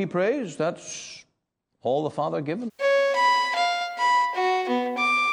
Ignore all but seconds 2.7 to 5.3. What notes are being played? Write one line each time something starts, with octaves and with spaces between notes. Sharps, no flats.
C#5
B5
F5
B5
F#4
B3
D6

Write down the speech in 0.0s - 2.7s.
he prays, that's all the Father given